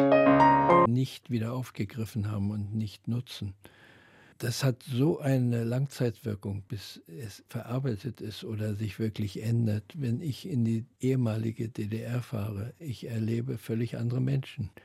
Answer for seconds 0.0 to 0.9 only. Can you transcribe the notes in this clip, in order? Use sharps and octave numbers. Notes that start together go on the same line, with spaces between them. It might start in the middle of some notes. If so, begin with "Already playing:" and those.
Already playing: C#3 C#5
D#5
C#2
A#5
F3 C6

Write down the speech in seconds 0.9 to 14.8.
nicht wieder aufgegriffen haben und nicht nutzen. Das hat so eine Langzeitwirkung, bis es verarbeitet ist oder sich wirklich ändert. Wenn ich in die ehemalige DDR fahre, ich erlebe völlig andere Menschen.